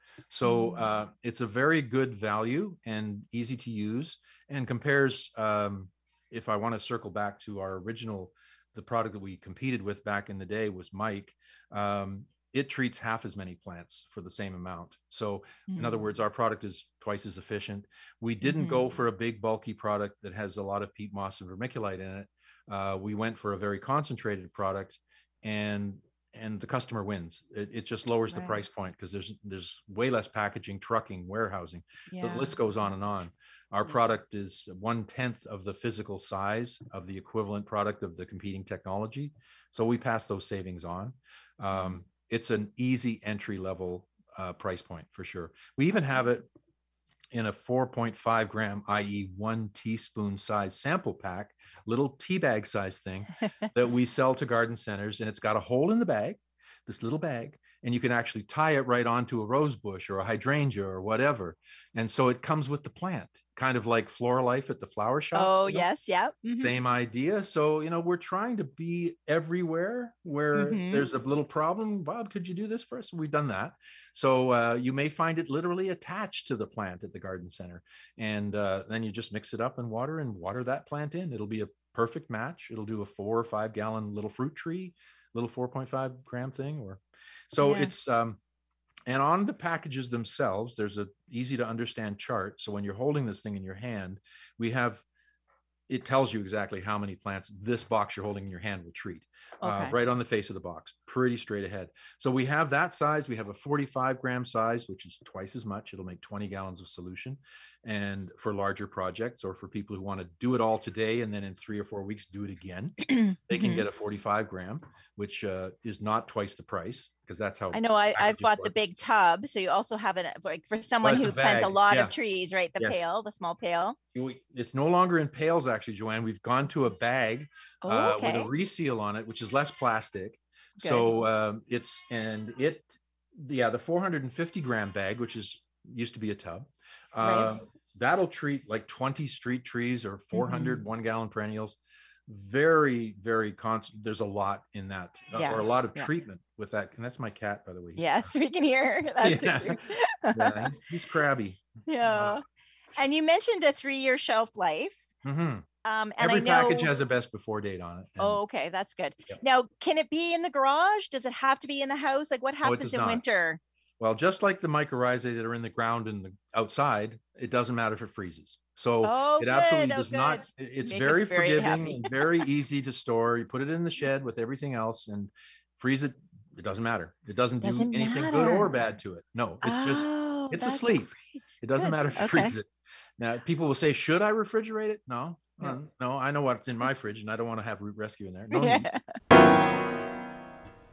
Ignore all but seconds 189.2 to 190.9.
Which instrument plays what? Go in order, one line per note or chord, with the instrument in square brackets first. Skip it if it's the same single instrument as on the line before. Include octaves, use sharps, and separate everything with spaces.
[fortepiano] D#3 F#3 B3 C#4 E4 F4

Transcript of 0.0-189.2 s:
so mm. uh, it's a very good value and easy to use and compares um, if i want to circle back to our original the product that we competed with back in the day was MYKE um, it treats half as many plants for the same amount. So, mm-hmm. in other mm. words, our product is twice as efficient. We didn't mm-hmm. go for a big, bulky product that has a lot of peat moss and vermiculite in it. Uh, we went for a very concentrated product, and and the customer wins. It, it just lowers right. the price point because there's there's way less packaging, trucking, warehousing. Yeah. The list goes on and on. Our yeah. product is one tenth of the physical size of the equivalent product of the competing technology, so we pass those savings on. Um, it's an easy entry level uh, price point for sure. We even have it in a 4.5 gram, i.e., one teaspoon size sample pack, little tea bag size thing that we sell to garden centers. And it's got a hole in the bag, this little bag, and you can actually tie it right onto a rose bush or a hydrangea or whatever. And so it comes with the plant, kind of like floral life at the flower shop. Oh, you know? yes. Yeah. Mm-hmm. Same idea. So, you know, we're trying to be everywhere where mm-hmm. there's a little problem. Bob, could you do this for us? We've done that. So uh, you may find it literally attached to the plant at the garden center. And uh, then you just mix it up and water and water that plant in. It'll be a perfect match. It'll do a four or five gallon little fruit tree, little 4.5 gram thing or so yeah. it's um, and on the packages themselves, there's a easy to understand chart. So when you're holding this thing in your hand, we have it tells you exactly how many plants this box you're holding in your hand will treat uh, okay. uh, right on the face of the box pretty straight ahead so we have that size we have a 45 gram size which is twice as much it'll make 20 gallons of solution and for larger projects or for people who want to do it all today and then in three or four weeks do it again they can mm-hmm. get a 45 gram which uh, is not twice the price because that's how I know I, I've bought works. the big tub. So you also have it like for someone who plants a lot yeah. of trees, right? The yes. pail, the small pail. It's no longer in pails, actually, Joanne. We've gone to a bag oh, uh, with a reseal on it, which is less plastic. Good. So um, it's and it, yeah, the 450 gram bag, which is used to be a tub. Uh, right. That'll treat like 20 street trees or 400 mm-hmm. one gallon perennials very very constant there's a lot in that uh, yeah. or a lot of yeah. treatment with that and that's my cat by the way. Yes we can hear that's yeah. yeah he's, he's, crabby. Yeah. Uh, and you mentioned a three-year shelf life. Mm-hmm. um, and every I know... package has a best before date on it and... oh okay that's good. Now can it be in the garage? Does it have to be in the house? Like what happens in not. winter? Well just like the mycorrhizae that are in the ground and the outside it doesn't matter if it freezes so oh, it absolutely oh, does good. not. It's very, very forgiving and very easy to store. You put it in the shed with everything else and freeze it. It doesn't matter. It doesn't, doesn't do anything matter. good or bad to it. No, it's oh, just it's asleep. Great. It doesn't good. matter if you okay. freeze it. Now people will say, "Should I refrigerate it?" No, no, no, I know what's in my fridge, and I don't want to have root rescue in there. No, yeah.